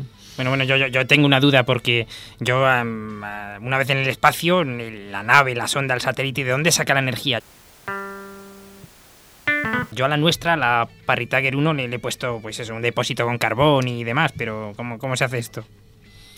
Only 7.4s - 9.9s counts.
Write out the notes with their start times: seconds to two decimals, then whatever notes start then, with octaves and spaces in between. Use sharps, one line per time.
7.88 G3
9.48 D4
9.65 A3
9.73 B3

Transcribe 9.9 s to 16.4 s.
Yo a la nuestra, la Parritager 1, le, le he puesto pues eso, un depósito con carbón y demás, pero ¿cómo, cómo se hace esto?